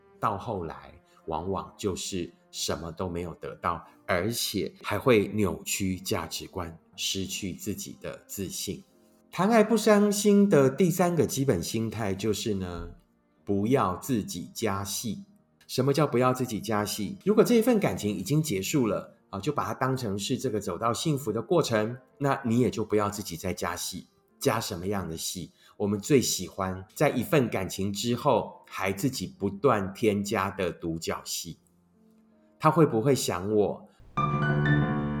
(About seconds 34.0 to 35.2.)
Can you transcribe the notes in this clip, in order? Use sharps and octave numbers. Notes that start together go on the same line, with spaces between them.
D2 D6
D2
F#6
D2
D3 A6
D2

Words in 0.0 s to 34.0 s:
到后来，往往就是什么都没有得到，而且还会扭曲价值观，失去自己的自信。谈爱不伤心的第三个基本心态就是呢，不要自己加戏。什么叫不要自己加戏？如果这一份感情已经结束了啊，就把它当成是这个走到幸福的过程，那你也就不要自己再加戏。加什么样的戏？我们最喜欢在一份感情之后，还自己不断添加的独角戏。他会不会想我？